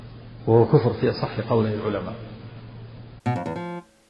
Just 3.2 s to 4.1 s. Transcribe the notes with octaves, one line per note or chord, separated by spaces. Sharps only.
B2
F2
E2
F3